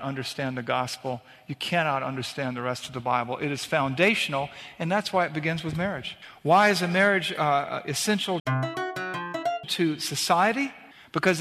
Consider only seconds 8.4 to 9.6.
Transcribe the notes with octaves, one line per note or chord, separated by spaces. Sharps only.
C3
E4
F#4
F#3
F3
E4
F5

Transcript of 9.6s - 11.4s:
to society? Because